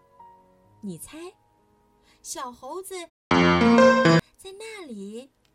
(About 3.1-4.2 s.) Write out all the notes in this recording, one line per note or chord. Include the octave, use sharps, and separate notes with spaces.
F2
A#3
C5
E3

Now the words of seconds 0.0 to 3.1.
你猜，小猴子